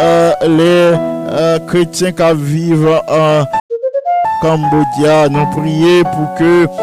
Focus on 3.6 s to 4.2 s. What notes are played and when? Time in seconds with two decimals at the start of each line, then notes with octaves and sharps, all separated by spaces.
3.70 A#4
3.82 C5
3.93 C#5
4.05 F5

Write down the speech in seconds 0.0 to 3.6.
les chrétiens qui vivent en